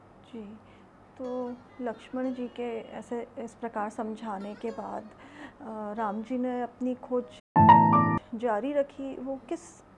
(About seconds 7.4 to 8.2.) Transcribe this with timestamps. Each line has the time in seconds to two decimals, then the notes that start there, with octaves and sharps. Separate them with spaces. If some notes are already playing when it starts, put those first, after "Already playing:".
7.56 A2 E3 A5
7.69 A#5
7.93 D6